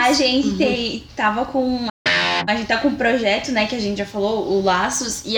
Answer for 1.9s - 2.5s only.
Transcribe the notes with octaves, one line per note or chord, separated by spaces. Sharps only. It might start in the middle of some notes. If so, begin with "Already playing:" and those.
F2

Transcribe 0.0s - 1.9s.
A gente uhum. tava com.